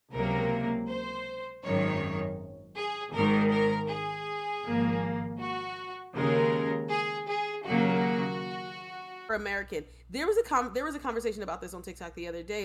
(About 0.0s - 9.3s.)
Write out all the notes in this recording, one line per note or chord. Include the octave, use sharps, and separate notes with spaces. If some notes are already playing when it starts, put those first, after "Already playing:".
C#2 C3 F#3 A#3 A#4
C5
G#1 F#2 D#3 C#5
G#4
G#1 G#2 D#3 A#4
A#4
G#4
G#1 G#2 F3 A#3
F#4
D#2 C#3 G#3 A#4
G#4
G#4
D#2 C#3 F#3 A#3 F#4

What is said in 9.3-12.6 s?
are American. There was a com- there was a conversation about this on TikTok the other day.